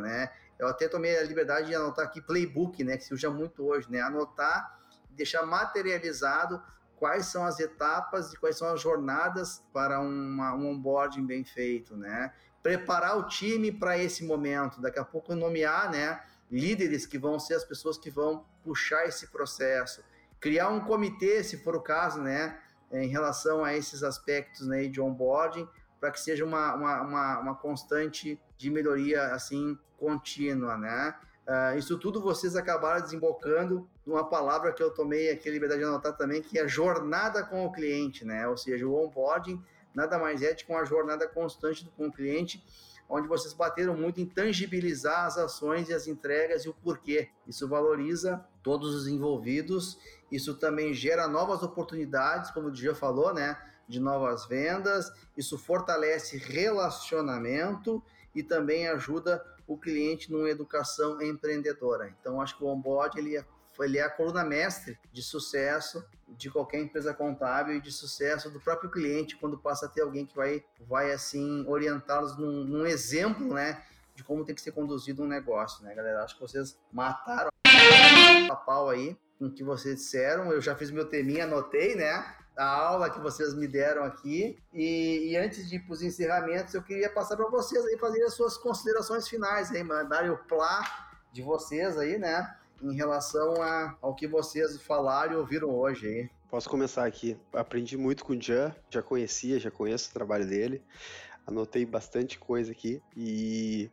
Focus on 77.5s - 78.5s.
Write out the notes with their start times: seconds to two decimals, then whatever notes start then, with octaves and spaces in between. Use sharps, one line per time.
77.66 C4
77.79 A#3
77.92 C4
78.04 D4
78.17 F4